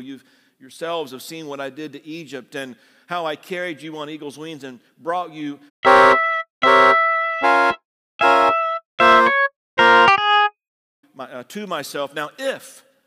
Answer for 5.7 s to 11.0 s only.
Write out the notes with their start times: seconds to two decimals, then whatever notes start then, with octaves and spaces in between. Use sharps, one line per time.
5.85 C4 G4 A#4 C#5 E5
6.63 C4 G4 A#4 C#5 E5
7.42 C#4 F4 A#4 F5 G#5
8.21 C#4 F4 A#4 E5 F5 G#5
9.00 A#3 F4 C5 E5
9.26 C#5
9.78 A#3 F4 A#4 C5
10.08 G4
10.18 G#4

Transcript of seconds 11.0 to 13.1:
my, uh, to myself. Now, if